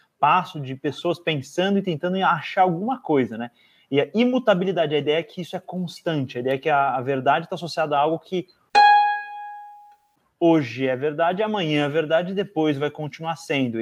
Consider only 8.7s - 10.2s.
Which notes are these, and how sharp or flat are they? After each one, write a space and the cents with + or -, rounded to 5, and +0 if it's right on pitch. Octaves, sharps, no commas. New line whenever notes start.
G#5 -5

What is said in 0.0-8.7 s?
passo de pessoas pensando e tentando achar alguma coisa, né? E a imutabilidade, a ideia é que isso é constante, a ideia é que a, a verdade está associada a algo que